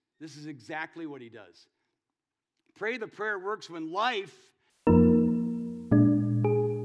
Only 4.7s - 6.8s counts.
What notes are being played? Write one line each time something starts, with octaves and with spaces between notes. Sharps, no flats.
F2 F3 A#3 D#4 A#4
A#2 G#3 D4
G#4